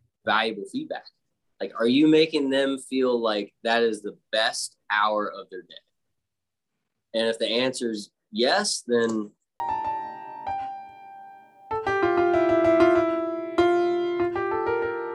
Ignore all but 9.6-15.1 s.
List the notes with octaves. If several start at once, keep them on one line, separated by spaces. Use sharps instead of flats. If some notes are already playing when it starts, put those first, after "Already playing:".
Already playing: G5 A#5
A5
A5
G5
A4
G4
F4
F4
E4
E4
E4
F4
E4
F4
F4
G4
A4
A#4
A#4